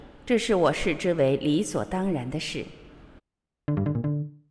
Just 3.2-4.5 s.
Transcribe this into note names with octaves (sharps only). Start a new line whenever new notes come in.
D3
G2
D3
A#2
D3